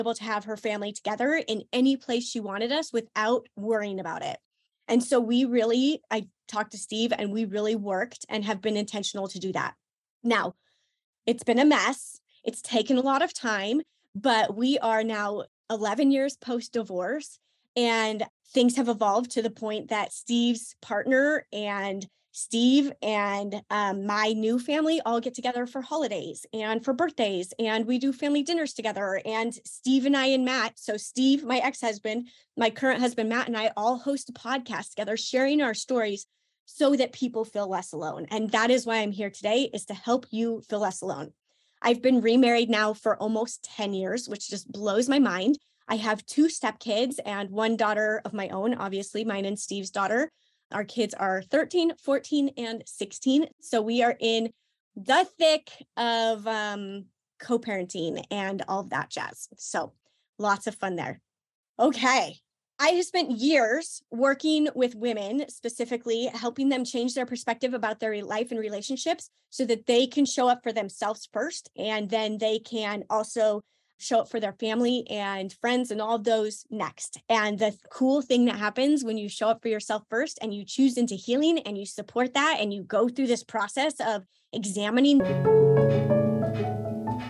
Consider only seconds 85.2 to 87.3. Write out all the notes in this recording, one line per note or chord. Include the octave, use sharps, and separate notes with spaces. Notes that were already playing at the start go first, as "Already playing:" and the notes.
Already playing: F#3 C#5
C#3
C#3 A4
C#3
A2 C#5
G#3
A2 D5
A2
A2 E5
G#3
F#5
G#3
E5
A2
B2 A5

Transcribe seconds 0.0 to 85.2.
able to have her family together in any place she wanted us without worrying about it. And so we really, I talked to Steve and we really worked and have been intentional to do that. Now, it's been a mess. It's taken a lot of time, but we are now 11 years post divorce and things have evolved to the point that Steve's partner and Steve and um, my new family all get together for holidays and for birthdays, and we do family dinners together. And Steve and I and Matt, so Steve, my ex husband, my current husband, Matt, and I all host a podcast together, sharing our stories so that people feel less alone. And that is why I'm here today, is to help you feel less alone. I've been remarried now for almost 10 years, which just blows my mind. I have two stepkids and one daughter of my own, obviously, mine and Steve's daughter. Our kids are 13, 14, and 16. So we are in the thick of um, co parenting and all of that jazz. So lots of fun there. Okay. I have spent years working with women, specifically helping them change their perspective about their life and relationships so that they can show up for themselves first. And then they can also show up for their family and friends and all of those next. And the cool thing that happens when you show up for yourself first and you choose into healing and you support that and you go through this process of examining